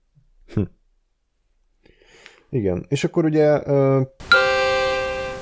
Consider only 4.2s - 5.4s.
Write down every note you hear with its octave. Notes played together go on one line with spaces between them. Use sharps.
G4 C5 F6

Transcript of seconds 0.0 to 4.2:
Hm. Igen, és akkor ugye